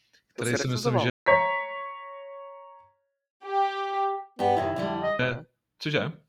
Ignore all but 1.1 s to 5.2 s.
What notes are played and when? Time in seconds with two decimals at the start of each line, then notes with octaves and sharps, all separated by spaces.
1.26 C#5 A#5 B6
3.45 G4
4.39 G2 B3 G4
4.57 F#2 C3 D#3 E4
4.76 F2 D3 G3
5.02 D#5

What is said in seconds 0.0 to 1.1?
který si myslím, že...